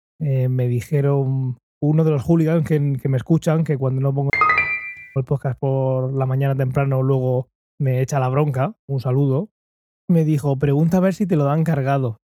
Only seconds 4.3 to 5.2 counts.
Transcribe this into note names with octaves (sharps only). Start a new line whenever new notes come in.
C7
D#6
B6
D7